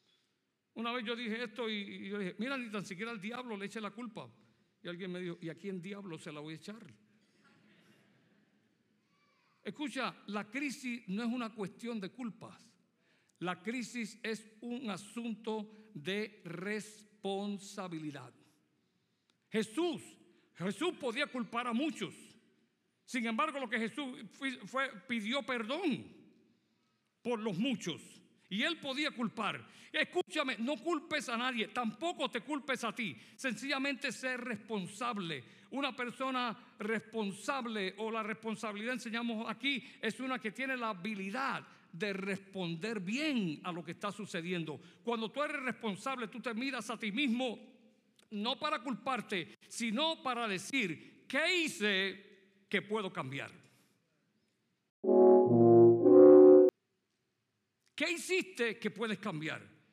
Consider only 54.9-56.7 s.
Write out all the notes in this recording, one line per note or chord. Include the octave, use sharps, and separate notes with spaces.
G#3 B3 C#4 E4 F#4
A#2 E3 F4
C4 D4 F#4 B4 C5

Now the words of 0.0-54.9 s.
Una vez yo dije esto y, yo dije, mira, ni tan siquiera al diablo le eche la culpa. Y alguien me dijo, ¿y a quién diablo se la voy a echar? Escucha, la crisis no es una cuestión de culpas. La crisis es un asunto de responsabilidad. Jesús, Jesús podía culpar a muchos. Sin embargo, lo que Jesús fue, pidió perdón por los muchos. Y él podía culpar. Escúchame, no culpes a nadie, tampoco te culpes a ti. Sencillamente ser responsable. Una persona responsable o la responsabilidad enseñamos aquí es una que tiene la habilidad de responder bien a lo que está sucediendo. Cuando tú eres responsable, tú te miras a ti mismo no para culparte, sino para decir, ¿qué hice que puedo cambiar?